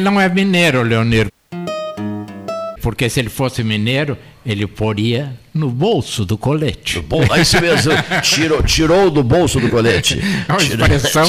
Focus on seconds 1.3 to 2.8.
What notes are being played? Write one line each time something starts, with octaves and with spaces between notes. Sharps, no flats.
F3
D#5
G#2
G2
E5